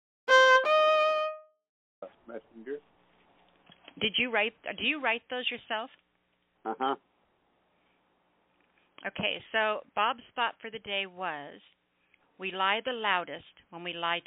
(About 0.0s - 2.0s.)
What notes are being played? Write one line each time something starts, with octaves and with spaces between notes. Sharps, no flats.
C5
D#5